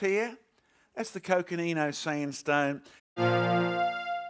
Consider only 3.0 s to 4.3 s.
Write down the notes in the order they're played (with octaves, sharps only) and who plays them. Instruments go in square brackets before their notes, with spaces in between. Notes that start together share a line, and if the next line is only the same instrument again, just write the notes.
[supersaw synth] A#2 F3 F5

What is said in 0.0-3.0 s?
here? That's the Coconino sandstone.